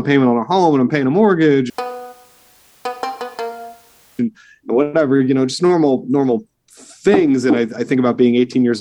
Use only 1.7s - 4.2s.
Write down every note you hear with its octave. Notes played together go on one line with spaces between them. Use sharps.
B3
B3
C4
B3
A#3